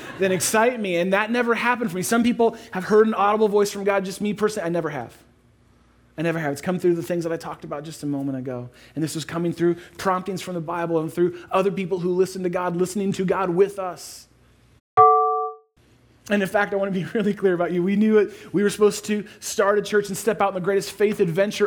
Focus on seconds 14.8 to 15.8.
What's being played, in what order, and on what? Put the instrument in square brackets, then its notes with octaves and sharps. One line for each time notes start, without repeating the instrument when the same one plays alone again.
[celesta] A4 F#5 D6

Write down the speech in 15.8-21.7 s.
And in fact, I want to be really clear about you. We knew it. We were supposed to start a church and step out in the greatest faith adventure